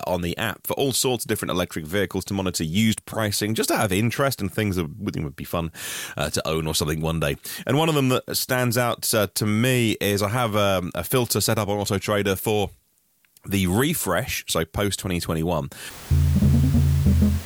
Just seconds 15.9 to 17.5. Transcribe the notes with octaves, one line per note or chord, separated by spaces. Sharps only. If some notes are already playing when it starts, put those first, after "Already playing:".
E2 C#3
G3
E2 C#3 G#3
A#3
C4
E2 C#3 A#3
E2 C3 G3
G#3